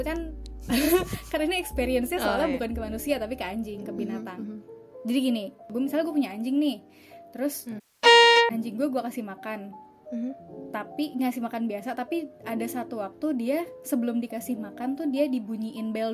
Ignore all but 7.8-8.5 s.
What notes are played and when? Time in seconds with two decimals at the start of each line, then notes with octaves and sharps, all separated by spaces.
8.04 A#4